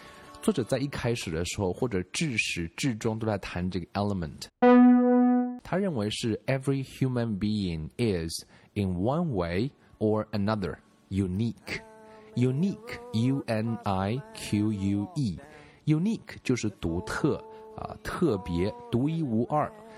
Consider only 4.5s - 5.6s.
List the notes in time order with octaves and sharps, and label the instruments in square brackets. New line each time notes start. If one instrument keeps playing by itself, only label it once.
[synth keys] B3